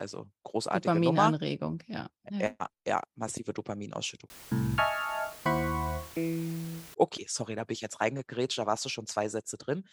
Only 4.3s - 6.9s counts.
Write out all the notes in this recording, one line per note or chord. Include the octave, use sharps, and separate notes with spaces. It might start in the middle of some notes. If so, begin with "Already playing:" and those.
C2 A2
D#5 E5 G#5 A5 C#6 F6
D#2 E4 C5 F#5 B5 C#6
E3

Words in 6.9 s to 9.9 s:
Okay, sorry, da bin ich jetzt reingegrätscht, da warst du schon zwei Sätze drin.